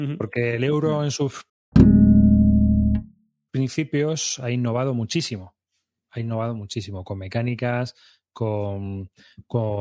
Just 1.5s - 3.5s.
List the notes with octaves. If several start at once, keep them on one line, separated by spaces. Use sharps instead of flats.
D1 G#3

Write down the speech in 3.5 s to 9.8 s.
principios ha innovado muchísimo. Ha innovado muchísimo con mecánicas, con,